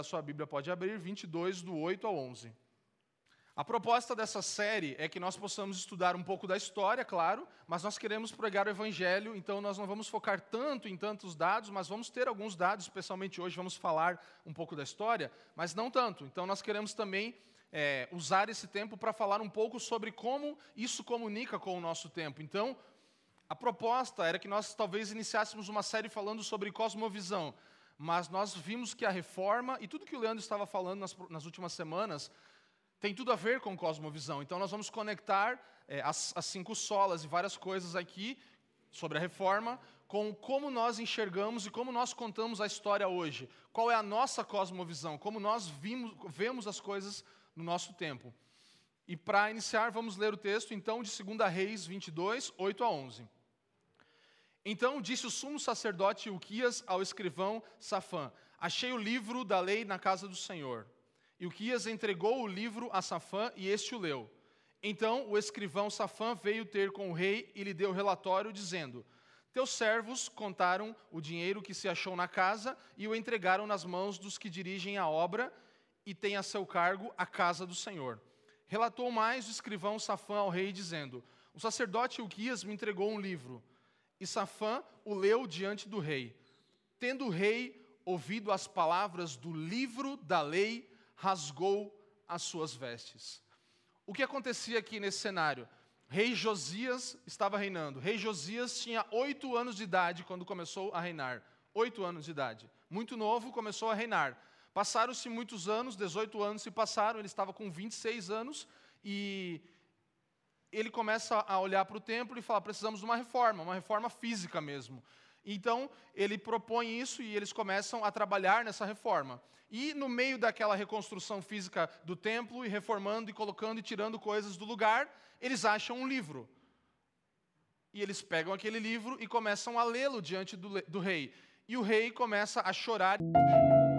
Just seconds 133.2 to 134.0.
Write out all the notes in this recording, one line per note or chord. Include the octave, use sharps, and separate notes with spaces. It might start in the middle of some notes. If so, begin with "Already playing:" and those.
Already playing: E3
C#3 F5
E5
C#3
E5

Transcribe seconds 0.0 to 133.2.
sua Bíblia, pode abrir, 22, do 8 ao 11. A proposta dessa série é que nós possamos estudar um pouco da história, claro, mas nós queremos pregar o Evangelho, então nós não vamos focar tanto em tantos dados, mas vamos ter alguns dados, especialmente hoje vamos falar um pouco da história, mas não tanto. Então nós queremos também é, usar esse tempo para falar um pouco sobre como isso comunica com o nosso tempo. Então, a proposta era que nós talvez iniciássemos uma série falando sobre cosmovisão, mas nós vimos que a reforma e tudo que o Leandro estava falando nas, nas últimas semanas tem tudo a ver com cosmovisão. Então nós vamos conectar é, as, as cinco solas e várias coisas aqui sobre a reforma com como nós enxergamos e como nós contamos a história hoje. Qual é a nossa cosmovisão, como nós vimos, vemos as coisas no nosso tempo. E para iniciar, vamos ler o texto então de 2 Reis 22, 8 a 11. Então disse o sumo sacerdote Uquias ao escrivão Safã: Achei o livro da lei na casa do Senhor. E Uquias entregou o livro a Safã e este o leu. Então o escrivão Safã veio ter com o rei e lhe deu relatório, dizendo: Teus servos contaram o dinheiro que se achou na casa e o entregaram nas mãos dos que dirigem a obra e têm a seu cargo a casa do Senhor. Relatou mais o escrivão Safã ao rei, dizendo: O sacerdote Uquias me entregou um livro. E Safã o leu diante do rei. Tendo o rei ouvido as palavras do livro da lei, rasgou as suas vestes. O que acontecia aqui nesse cenário? Rei Josias estava reinando. Rei Josias tinha oito anos de idade quando começou a reinar. Oito anos de idade. Muito novo, começou a reinar. Passaram-se muitos anos, 18 anos se passaram, ele estava com 26 anos e ele começa a olhar para o templo e falar: precisamos de uma reforma, uma reforma física mesmo. Então, ele propõe isso e eles começam a trabalhar nessa reforma. E no meio daquela reconstrução física do templo, e reformando e colocando e tirando coisas do lugar, eles acham um livro. E eles pegam aquele livro e começam a lê-lo diante do, do rei. E o rei começa a chorar